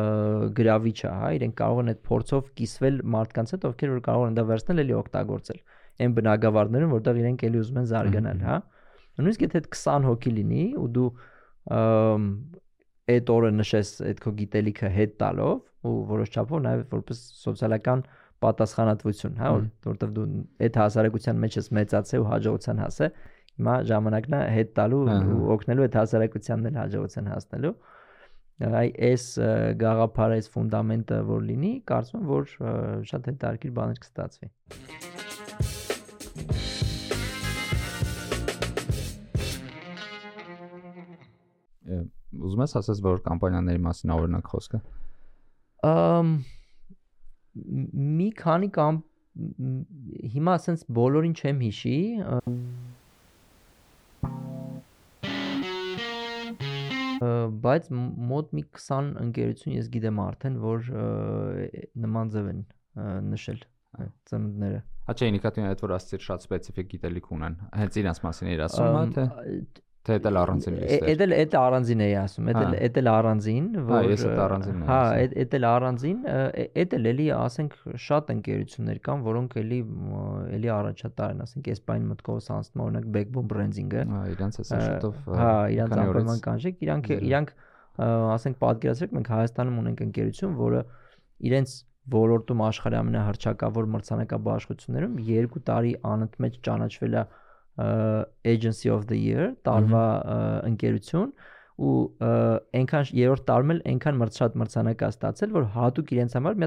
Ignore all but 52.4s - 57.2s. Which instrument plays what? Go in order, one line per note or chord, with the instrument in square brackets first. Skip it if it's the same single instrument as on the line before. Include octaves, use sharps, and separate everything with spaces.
[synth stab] B2
[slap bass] C3 E3 A#3
[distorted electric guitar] G3 C#4
F#3
A#3
C#3
C4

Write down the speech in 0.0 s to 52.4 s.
գրավիչ է, հա, իրենք կարող են այդ փորձով կիսվել մարդկանց հետ, ովքեր որ կարող են դա վերցնել, էլի օգտագործել այն բնագավառներում, որտեղ իրենք էլի ուզում են զարգանալ, հա։ mm -hmm Նույնիսկ եթե 20 հոգի լինի ու դու այդ օրը նշես այդ քո գիտելիքը հետ տալով ու որոշ չափով նաև որպես սոցիալական պատասխանատվություն, հա, որտեղ դու այդ հասարակության մեջ ես մեծացել ու հաջողության հասել, Հիմա ժամանակն է հետ տալու ու օգնելու այդ հասարակությանն էլ հաջողության հասնելու։ Այ այս գաղափարը, այս ֆունդամենտը որ լինի, կարծում եմ, որ շատ հետաքրքիր բաներ կստացվի։ Ուզում ես ասես, որ կամպանիաների մասին օրինակ խոսքը։ Ամ մի քանի կամ հիմա ասենց բոլորին չեմ հիշի,